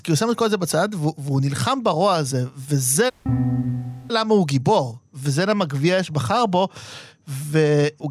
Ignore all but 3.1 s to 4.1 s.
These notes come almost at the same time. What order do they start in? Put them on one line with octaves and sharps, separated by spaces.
C4 B2 B3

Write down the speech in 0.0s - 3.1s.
כאילו הוא שם את כל זה בצד, והוא, והוא נלחם ברוע הזה, וזה